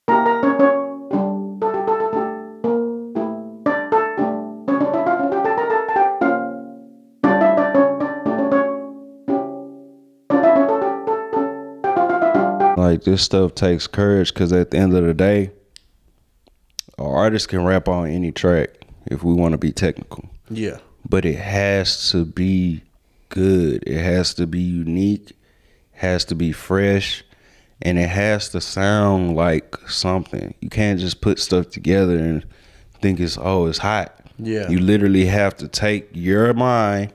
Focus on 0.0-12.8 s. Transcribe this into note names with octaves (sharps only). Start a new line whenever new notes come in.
A#3 E4 G4 A#4 A#5
A#4 A#5
C#4 C#5
C#4 C#5
G3 D4 G4
A4
G4
A4
A4
A3 D4 G4 A4
A#3 A#4
A3 E4 G4
D4 D5
A4
A3 D4 G4
C#4 C#5
D4 D5
E4 E5
F4 F5
C#4 F4
G4 G5
A4 A5
A#4 A#5
A4 A5
A5
G4 G5
A#3 C#4 F4 F5
G3 C#4 D4 F4 D5
E4 E5
D4 D5
C#4 C#5
D4 D5
A3 D4 E4 G4 D5
C#4 C#5
C#4 C#5
C#4 E4 G4
C#4 D4 F4 D5
E4 E5
C#4 C#5
A4
G4
A4
C#4 G4 A4
G4 G5
F4 F5
F4 F5
E4 E5
G3 D4 F4 G4 F5
G4 G5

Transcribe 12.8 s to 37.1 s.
Like this stuff takes courage because at the end of the day, an artist can rap on any track if we want to be technical. Yeah. but it has to be good. It has to be unique, has to be fresh, and it has to sound like something. You can't just put stuff together and think it's oh, it's hot. Yeah. You literally have to take your mind